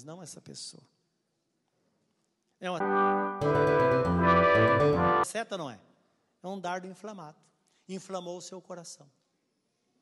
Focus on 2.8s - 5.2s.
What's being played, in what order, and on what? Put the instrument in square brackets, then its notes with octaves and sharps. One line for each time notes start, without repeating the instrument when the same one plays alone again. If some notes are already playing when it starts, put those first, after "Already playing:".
Already playing: [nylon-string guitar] G3 [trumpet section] B3 D4 G4
[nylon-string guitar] D3 [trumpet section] E4 G4 B4
[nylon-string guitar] D3
D3
C3
C3
F2
[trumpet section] E4 G4 B4 D5
[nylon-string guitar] A2
C3
D3
[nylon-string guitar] F2 [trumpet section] G3 B3 F4 A4 D5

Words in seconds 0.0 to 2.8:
não essa pessoa. É uma